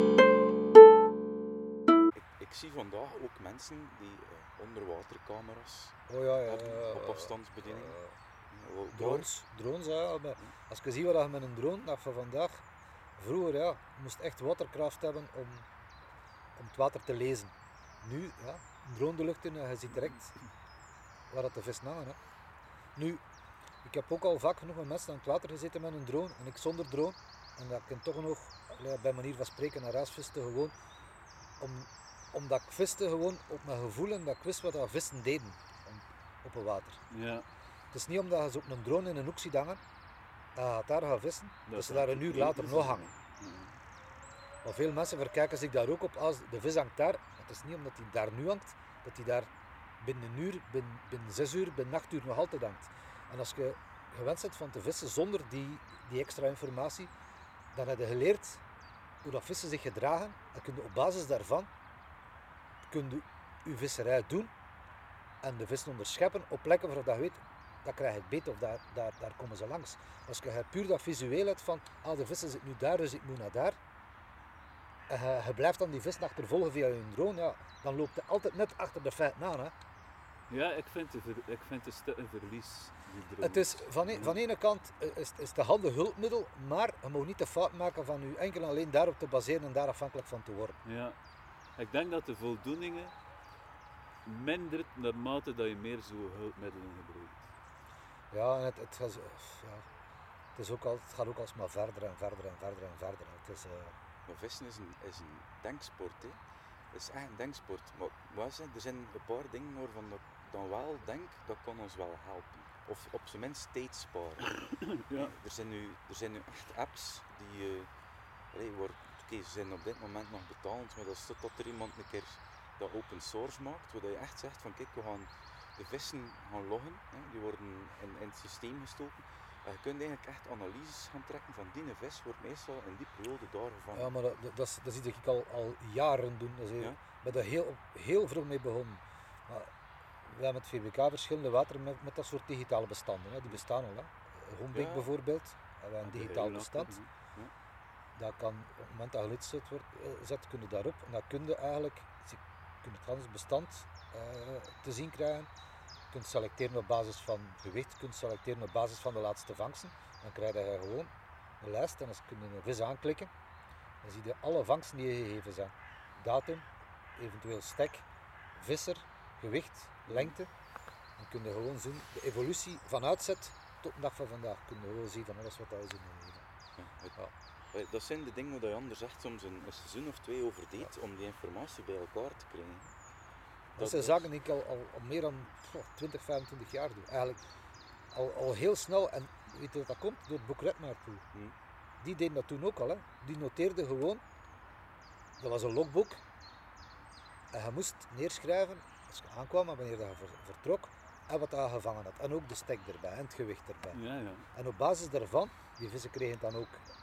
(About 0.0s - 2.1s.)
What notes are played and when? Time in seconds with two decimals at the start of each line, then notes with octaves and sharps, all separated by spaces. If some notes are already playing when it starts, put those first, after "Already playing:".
Already playing: D2 G3
0.18 C5
0.75 A4
1.88 E4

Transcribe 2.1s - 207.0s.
Ik, ik zie vandaag ook mensen die eh, onderwatercamera's Oh ja, ja. hebben ja, op afstandsbediening. Drones, drones ja. maar Als je ziet wat je met een drone, dat van vandaag, vroeger ja, je moest echt waterkracht hebben om, om het water te lezen. Nu, ja, een drone de lucht in en je ziet direct waar dat de vis hangen. Hè. Nu, ik heb ook al vaak genoeg met mensen aan het water gezeten met een drone en ik zonder drone. En dat kan toch nog, bij manier van spreken, naar huis viste gewoon. Om, omdat ik viste gewoon op mijn gevoel en dat ik wist wat dat vissen deden op het water. Ja, Het is niet omdat je ze op een drone in een hoek ziet hangen, je gaat daar gaan vissen, dat, ze daar een uur later nog hangen. Ja. Maar veel mensen verkijken zich daar ook op als de vis hangt daar. Het is niet omdat hij daar nu hangt, dat hij daar binnen een uur, binnen, binnen zes uur, binnen acht uur nog altijd hangt. En als je gewend bent van te vissen zonder die, die extra informatie, dan heb je geleerd hoe dat vissen zich gedragen. En kun je op basis daarvan kun je, je visserij doen en de vissen onderscheppen op plekken waarop dat je weet, dat krijg ik beet of daar, daar, daar komen ze langs. Als je puur dat visueel hebt van, ah de vissen zitten nu daar, dus ik moet naar daar. En je, je blijft dan die vissen achtervolgen via je drone, ja, dan loopt je altijd net achter de feiten aan. Hè. Ja, ik vind ik vind het een verlies. Het is van, e- van ene kant eh, is, is de handig hulpmiddel, maar je moet niet de fout maken van je enkel en alleen daarop te baseren en daar afhankelijk van te worden. Ja, ik denk dat de voldoeningen mindert naarmate dat je meer zo hulpmiddelen gebruikt. Ja, en het, het, gaat ja, het, is ook al, het gaat ook alsmaar verder en verder en verder en verder. Het is, eh, Maar vissen is een, is een denksport. Hè. Het is echt een denksport. Maar er zijn een paar dingen waarvan ik dan wel denk dat kan ons wel helpen. Of op zijn minst tijd sparen. Ja. Er, zijn nu, er zijn nu echt apps die. eh allee, waar, oké, ze zijn op dit moment nog betalend, maar dat is totdat er iemand een keer dat open source maakt, waar je echt zegt van kijk, we gaan de vissen gaan loggen, hè, die worden in, in het systeem gestoken. En je kunt eigenlijk echt analyses gaan trekken van die vis wordt meestal in die periode daar gevangen. ja, maar dat, dat, dat, is- dat zie ik al, al jaren doen. Dat is heel, Ja. Ik ben daar heel, heel vroeg mee begonnen. Maar we hebben met VBK verschillende wateren met, met dat soort digitale bestanden. Hè. Die bestaan al. Hè. Homebeek Ja. bijvoorbeeld, hebben we een digitaal bestand. Dat kan op het moment dat je zet, wordt, eh, zet, kun je daarop. En dan kun je eigenlijk je kunt het hele bestand eh, te zien krijgen. Je kunt selecteren op basis van gewicht, je kunt selecteren op basis van de laatste vangsten. Dan krijg je gewoon een lijst en als kun je een vis aanklikken, dan zie je alle vangsten die je gegeven zijn. Datum, eventueel stek, visser, gewicht, lengte. Dan kun je gewoon zien de evolutie van uitzet tot de dag van vandaag. Kun je gewoon zien van alles wat dat is in de leven. Ja, eh, Dat zijn de dingen waar je anders echt soms een, een seizoen of twee over deed om die informatie bij elkaar te krijgen. Dat zijn zaken die ik al, al, al meer dan goh, 20, 25 jaar doe. Eigenlijk al, al heel snel. En weet je wat dat komt? Door het boek Redmaarpoel. Hm. Die deden dat toen ook al. Hè. Die noteerde gewoon. Dat was een logboek. En je moest neerschrijven als je aankwam en wanneer dat vertrok. En wat je gevangen had. En ook de stek erbij en het gewicht erbij. Ja, ja. En op basis daarvan, die vissen kregen dan ook